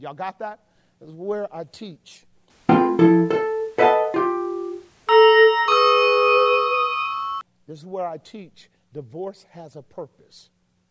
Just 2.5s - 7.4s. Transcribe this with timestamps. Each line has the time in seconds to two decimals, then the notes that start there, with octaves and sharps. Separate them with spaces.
2.69 A3 C4 F4 G#4 B4 G5
2.99 F3 E4 A4
3.31 A4
3.78 A4 B4 D#5 E5 F#5 A5
4.14 F4 G4
5.09 A4 A#5 E6
5.68 G#4 B4 C#6 D#6 E6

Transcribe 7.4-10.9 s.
This is where I teach. Divorce has a purpose